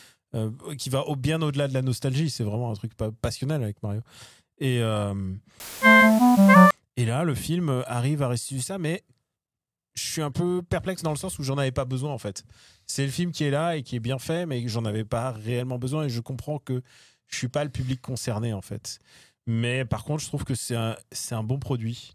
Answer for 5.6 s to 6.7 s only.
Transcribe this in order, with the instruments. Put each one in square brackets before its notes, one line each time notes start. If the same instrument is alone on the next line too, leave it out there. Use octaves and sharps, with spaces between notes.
[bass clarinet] A3 [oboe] C5
[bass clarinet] A3
B3
G3
[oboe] C5
[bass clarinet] F#3 [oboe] D5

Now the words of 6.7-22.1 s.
et là, le film arrive à restituer ça, mais je suis un peu perplexe dans le sens où j'en avais pas besoin en fait. C'est le film qui est là et qui est bien fait, mais j'en avais pas réellement besoin et je comprends que je suis pas le public concerné en fait. Mais par contre, je trouve que c'est un, c'est un bon produit.